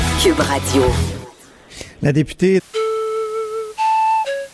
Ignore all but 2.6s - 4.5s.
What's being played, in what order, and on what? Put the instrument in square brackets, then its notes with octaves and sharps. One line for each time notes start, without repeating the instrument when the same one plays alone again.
[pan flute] A4
A5
C#5